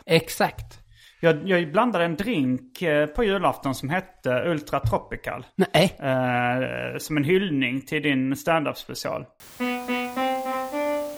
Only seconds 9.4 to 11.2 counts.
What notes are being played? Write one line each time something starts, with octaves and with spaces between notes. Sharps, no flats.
B3
B3
C4
C4
D4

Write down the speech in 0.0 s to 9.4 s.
Exakt. Jag, jag blandade en drink eh, på julafton som hette Ultra Tropical. Nej. Eh, som en hyllning till din stand-up special.